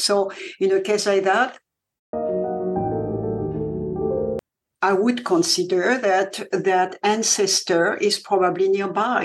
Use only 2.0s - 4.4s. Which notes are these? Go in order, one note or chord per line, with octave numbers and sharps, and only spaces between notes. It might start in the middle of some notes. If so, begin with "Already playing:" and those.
A#3 D#5
F#3
F#3 F#5
F#3
A1 G5
A#3 A4
A2 G4
F#3 A4
D#2 G4
A3
A4
F#3
A4
F#3
G4
A3 A4
C5
A#4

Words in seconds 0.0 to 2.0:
So in a case like that,